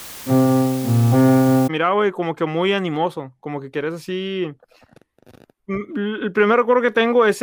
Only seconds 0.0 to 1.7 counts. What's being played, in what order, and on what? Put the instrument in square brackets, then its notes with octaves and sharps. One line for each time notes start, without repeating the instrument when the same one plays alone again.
[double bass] C3
A#2
C3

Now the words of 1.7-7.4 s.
miraba, güey, como que muy animoso, como que quieres así... Mm, el primer recuerdo que tengo es